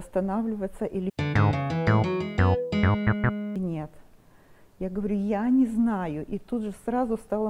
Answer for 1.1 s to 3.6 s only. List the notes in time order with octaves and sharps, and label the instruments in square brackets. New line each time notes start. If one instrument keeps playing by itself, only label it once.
[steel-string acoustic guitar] D3
[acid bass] G#2 [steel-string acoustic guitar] D3
[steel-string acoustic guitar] C#3
E3
[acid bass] A2 [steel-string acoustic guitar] G#3
[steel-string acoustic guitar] F#3
G#3
[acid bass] F#2 [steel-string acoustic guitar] B3
[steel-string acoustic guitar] G#3
[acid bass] F#2
G#2
A2
B2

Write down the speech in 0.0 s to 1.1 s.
останавливаться или